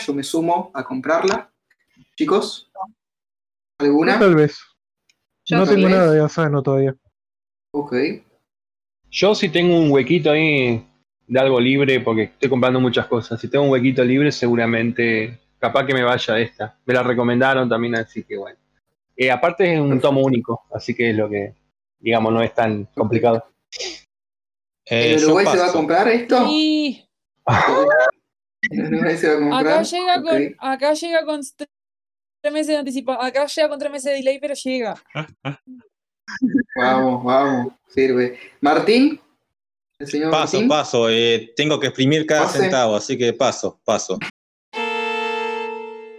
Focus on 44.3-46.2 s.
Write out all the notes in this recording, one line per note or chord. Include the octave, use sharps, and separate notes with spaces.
A#3 A4